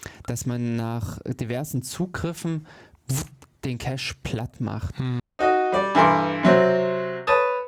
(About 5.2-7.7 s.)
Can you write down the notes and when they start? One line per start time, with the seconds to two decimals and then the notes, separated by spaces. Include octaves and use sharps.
5.39 D#4 F#4 D#5
5.72 G3 D5
5.95 G2 E3 A4 A#4 C6 D6
6.43 C3 F#3 C4
7.27 B4 C#5 A5 D#6